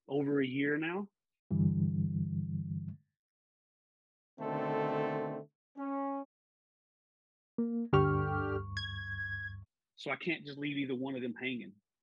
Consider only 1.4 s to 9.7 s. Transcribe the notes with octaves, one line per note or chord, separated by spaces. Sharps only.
G2 D3 E3 G3
B2 D3 D#3 A3 C4 A4
C#4
A#3
D2 G2 D3 G4 C#6 F6
G#6